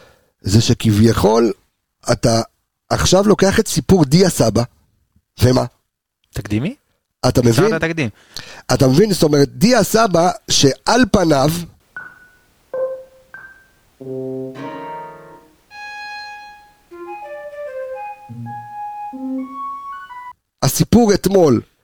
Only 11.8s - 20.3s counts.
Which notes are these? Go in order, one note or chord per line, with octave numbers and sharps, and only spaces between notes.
F#6
C5
G6
C3
D#3 F3 A3 C#4 D#4 A#4
G#5
F4
G#5
D5
D5
C5
C5
G#5
A#2
G#5
C4
C#6
F#6
B5